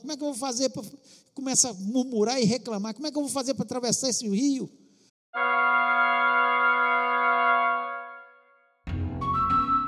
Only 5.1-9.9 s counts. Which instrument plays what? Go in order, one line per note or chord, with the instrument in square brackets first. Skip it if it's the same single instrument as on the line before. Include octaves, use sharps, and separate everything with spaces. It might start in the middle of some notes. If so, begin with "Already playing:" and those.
[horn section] B3 C#5 F5
[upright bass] F1 E2
[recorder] C#6
E6
[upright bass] B3 C#4 [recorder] E6